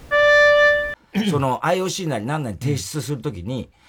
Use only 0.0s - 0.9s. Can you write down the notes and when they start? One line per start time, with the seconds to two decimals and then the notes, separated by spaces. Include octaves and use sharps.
0.12 D5